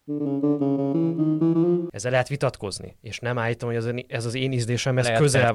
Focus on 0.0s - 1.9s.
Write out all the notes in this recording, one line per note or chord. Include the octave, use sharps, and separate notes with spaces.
D3
D3
C#3
D3
C#3
C#3
E3
D#3
E3
E3
F3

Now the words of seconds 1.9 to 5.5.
Ezzel lehet vitatkozni. És nem állítom, hogy ez, ez az én ízlésemhez Lehet közel van.